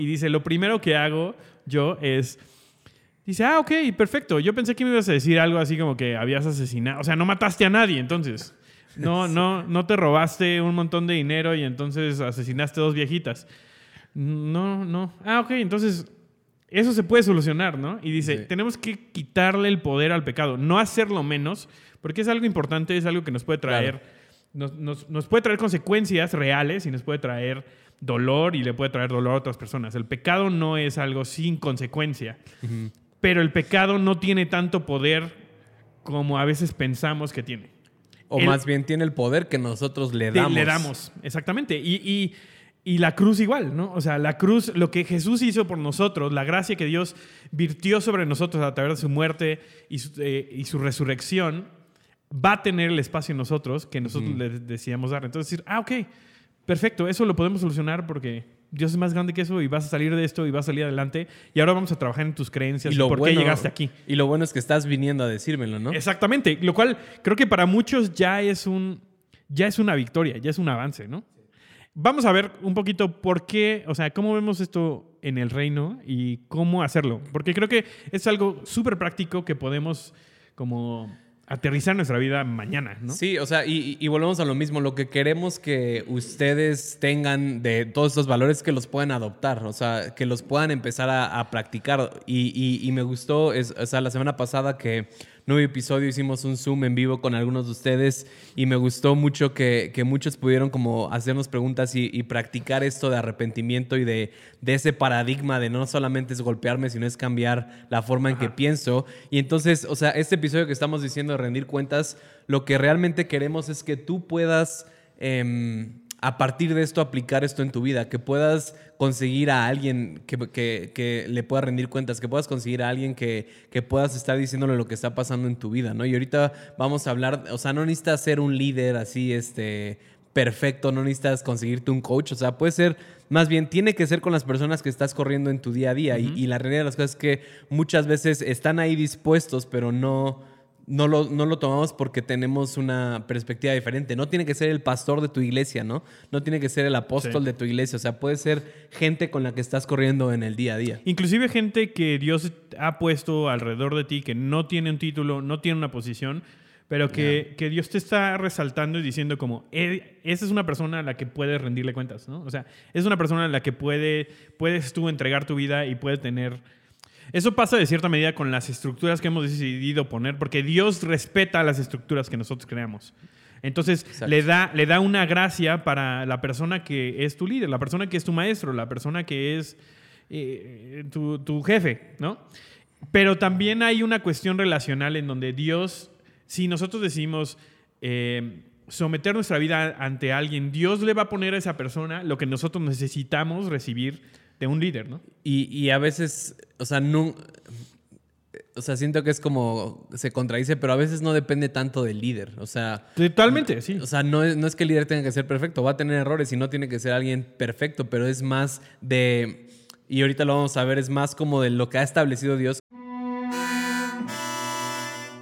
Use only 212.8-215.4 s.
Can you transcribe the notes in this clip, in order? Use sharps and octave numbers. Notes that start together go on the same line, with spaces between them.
B3
F3 B4
B2 D4 E4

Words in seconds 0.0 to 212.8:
Y dice, lo primero que hago yo es... Dice, ah, ok, perfecto. Yo pensé que me ibas a decir algo así como que habías asesinado. O sea, no mataste a nadie, entonces. No, no, no te robaste un montón de dinero y entonces asesinaste dos viejitas. No, no. Ah, ok, entonces eso se puede solucionar, ¿no? Y dice, Sí. tenemos que quitarle el poder al pecado, no hacerlo menos, porque es algo importante, es algo que nos puede traer, nos, nos- nos puede traer consecuencias reales y nos puede traer dolor y le puede traer dolor a otras personas. El pecado no es algo sin consecuencia, pero el pecado no tiene tanto poder como a veces pensamos que tiene. O El- más bien tiene el poder que nosotros le damos. Le damos, exactamente. Y, y- y la cruz igual, ¿no? O sea, la cruz, lo que Jesús hizo por nosotros, la gracia que Dios virtió sobre nosotros a través de su muerte y su, eh, y su resurrección, va a tener el espacio en nosotros que nosotros le decidamos dar. Entonces decir, ah, ok, perfecto, eso lo podemos solucionar porque Dios es más grande que eso y vas a salir de esto y vas a salir adelante. Y ahora vamos a trabajar en tus creencias y, por qué llegaste aquí. Y lo bueno es que estás viniendo a decírmelo, ¿no? Exactamente, lo cual creo que para muchos ya es un ya es una victoria, ya es un avance, ¿no? Vamos a ver un poquito por qué, o sea, cómo vemos esto en el reino y cómo hacerlo, porque creo que es algo súper práctico que podemos como aterrizar nuestra vida mañana, ¿no? Sí, o sea, y, volvemos a lo mismo. Lo que queremos que ustedes tengan de todos estos valores que los puedan adoptar, o sea, que los puedan empezar a, practicar. Y, y- me gustó, es, o sea, la semana pasada que hubo episodio, hicimos un Zoom en vivo con algunos de ustedes y me gustó mucho que, que muchos pudieron como hacernos preguntas y, y practicar esto de arrepentimiento y de, de ese paradigma de no solamente es golpearme, sino es cambiar la forma en que pienso. Y entonces, o sea, este episodio que estamos diciendo de rendir cuentas, lo que realmente queremos es que tú puedas em, a partir de esto aplicar esto en tu vida, que puedas conseguir a alguien que, que- que le pueda rendir cuentas, que puedas conseguir a alguien que, que puedas estar diciéndole lo que está pasando en tu vida, ¿no? Y ahorita vamos a hablar, o sea, no necesitas ser un líder así, este, perfecto, no necesitas conseguirte un coach, o sea, puede ser, más bien, tiene que ser con las personas que estás corriendo en tu día a día. y, y la realidad de las cosas es que muchas veces están ahí dispuestos, pero no no lo, no lo tomamos porque tenemos una perspectiva diferente. No tiene que ser el pastor de tu iglesia, ¿no? No tiene que ser el apóstol Sí. de tu iglesia. O sea, puede ser gente con la que estás corriendo en el día a día. Inclusive gente que Dios ha puesto alrededor de ti, que no tiene un título, no tiene una posición, pero que, que Dios te está resaltando y diciendo como, "Eh, esa es una persona a la que puedes rendirle cuentas, ¿no? O sea, es una persona a la que puede, puedes tú entregar tu vida y puede tener... Eso pasa de cierta medida con las estructuras que hemos decidido poner, porque Dios respeta las estructuras que nosotros creamos. Entonces, Exacto. le da, le da una gracia para la persona que es tu líder, la persona que es tu maestro, la persona que es eh, tu, tu jefe, ¿no? Pero también hay una cuestión relacional en donde Dios, si nosotros decidimos eh, someter nuestra vida ante alguien, Dios le va a poner a esa persona lo que nosotros necesitamos recibir de un líder, ¿no? Y, y a veces, o sea, no. O sea, siento que es como se contradice, pero a veces no depende tanto del líder. O sea, Totalmente, sí. O sea, no es, no es que el líder tenga que ser perfecto, va a tener errores y no tiene que ser alguien perfecto, pero es más de, y ahorita lo vamos a ver, es más como de lo que ha establecido Dios